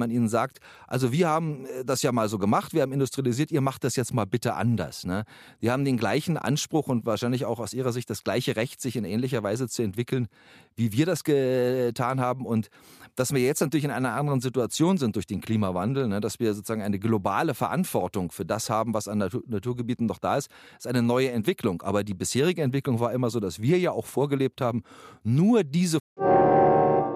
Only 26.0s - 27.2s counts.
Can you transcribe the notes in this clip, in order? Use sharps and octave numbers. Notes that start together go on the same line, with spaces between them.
D2 A#2 D3 D#3 F#3 G4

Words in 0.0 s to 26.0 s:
man ihnen sagt, also wir haben äh, das ja mal so gemacht, wir haben industrialisiert, ihr macht das jetzt mal bitte anders. Ne? Die haben den gleichen Anspruch und wahrscheinlich auch aus ihrer Sicht das gleiche Recht, sich in ähnlicher Weise zu entwickeln, wie wir das getan haben. Und dass wir jetzt natürlich in einer anderen Situation sind durch den Klimawandel, ne, dass wir sozusagen eine globale Verantwortung für das haben, was an Natur Naturgebieten noch da ist, ist eine neue Entwicklung. Aber die bisherige Entwicklung war immer so, dass wir ja auch vorgelebt haben, nur diese